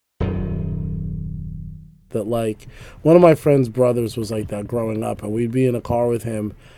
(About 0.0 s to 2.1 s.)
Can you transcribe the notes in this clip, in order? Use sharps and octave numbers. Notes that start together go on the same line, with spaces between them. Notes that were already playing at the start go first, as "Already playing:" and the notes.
D#1 F#2 D#3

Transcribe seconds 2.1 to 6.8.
That like one of my friend's brothers was like that growing up, and we'd be in a car with him,